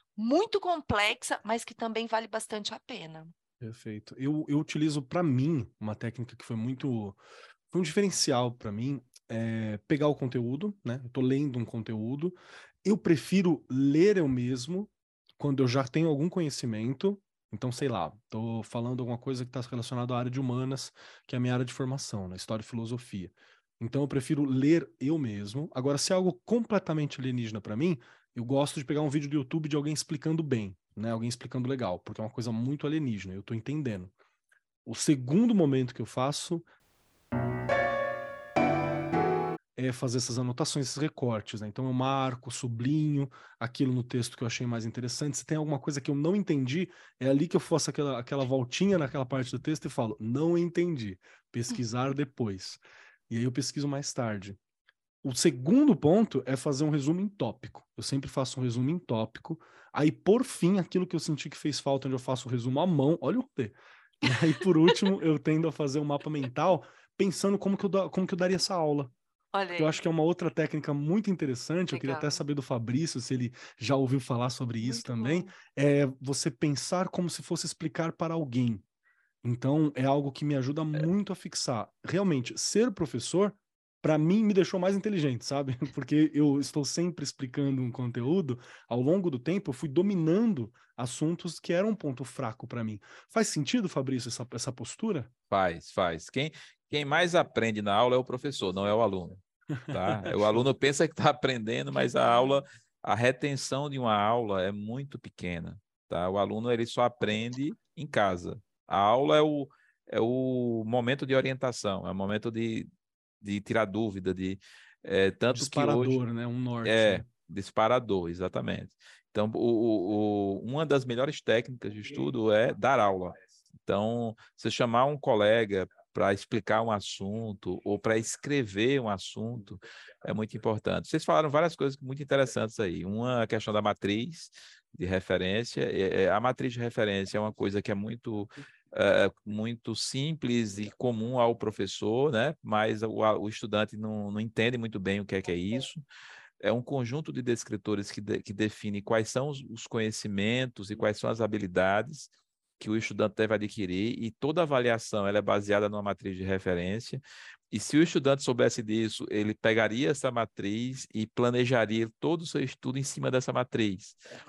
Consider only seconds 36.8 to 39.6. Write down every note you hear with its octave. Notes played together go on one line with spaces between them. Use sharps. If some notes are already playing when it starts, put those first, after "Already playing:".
B1
C#5 D5 F5 A6
G1 E4 D5 F#5 D7
E3 F#4 G#4 A4